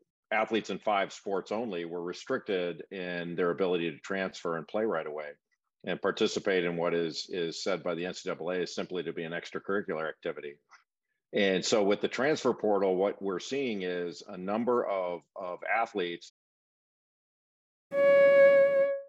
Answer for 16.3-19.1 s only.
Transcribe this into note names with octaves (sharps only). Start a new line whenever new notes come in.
C#5